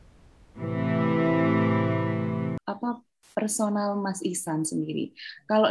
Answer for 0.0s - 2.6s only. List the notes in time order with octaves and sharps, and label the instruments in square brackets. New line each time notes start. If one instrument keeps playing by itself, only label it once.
[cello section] A2 C3 E3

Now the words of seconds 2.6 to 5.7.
apa personal Mas Isan sendiri. Kalau